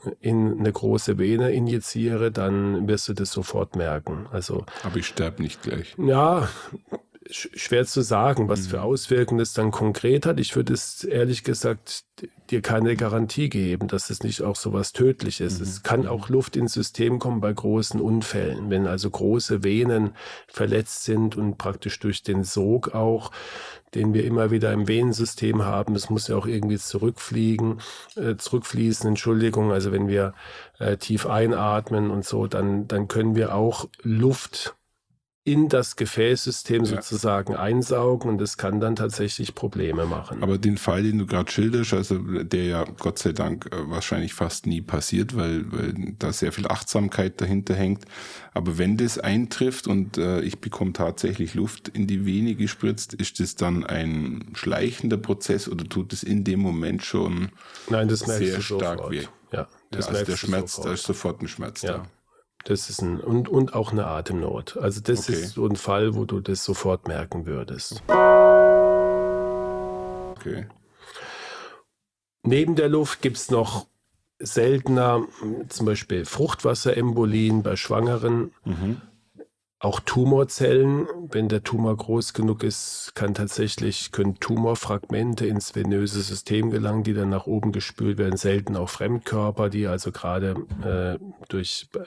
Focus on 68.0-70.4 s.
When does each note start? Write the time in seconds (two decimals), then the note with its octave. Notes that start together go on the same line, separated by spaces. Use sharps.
68.09 F#3 B4 D#5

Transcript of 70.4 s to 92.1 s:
Okay. Neben der Luft gibt es noch seltener zum Beispiel Fruchtwasserembolien bei Schwangeren. Mhm. Auch Tumorzellen, wenn der Tumor groß genug ist, kann tatsächlich, können Tumorfragmente ins venöse System gelangen, die dann nach oben gespült werden. Selten auch Fremdkörper, die also gerade äh, durch